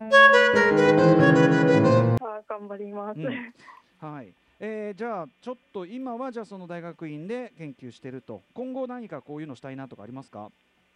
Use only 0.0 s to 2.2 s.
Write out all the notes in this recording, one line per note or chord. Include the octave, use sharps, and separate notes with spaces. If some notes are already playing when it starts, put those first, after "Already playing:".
Already playing: A3
C#5
B4
G#3 A#4
D#3 B4
D#3
E3 C5
D#3
C#3 C#5
B4
B4
B4
A2
A#2 C5